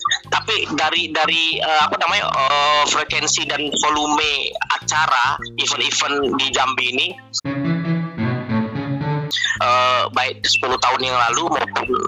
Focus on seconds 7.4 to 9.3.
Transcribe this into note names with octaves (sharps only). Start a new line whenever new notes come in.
C#3
E3
E3
A2
B2
A2
C#3
D3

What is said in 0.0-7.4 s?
Tapi dari dari uh, apa namanya uh, frekuensi dan volume acara event-event di Jambi ini